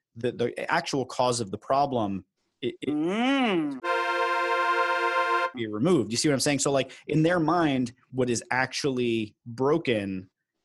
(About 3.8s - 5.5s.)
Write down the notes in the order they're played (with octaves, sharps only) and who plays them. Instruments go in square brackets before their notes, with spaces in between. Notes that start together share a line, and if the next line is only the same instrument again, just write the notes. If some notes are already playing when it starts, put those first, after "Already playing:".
[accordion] F4 A#4 C5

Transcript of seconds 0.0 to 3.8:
the, the actual cause of the problem it, it Mm.